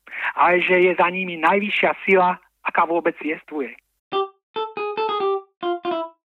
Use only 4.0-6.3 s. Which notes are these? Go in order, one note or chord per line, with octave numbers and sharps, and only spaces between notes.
G4
A4
G#4
A4
G#4
G4
F4
F4
E4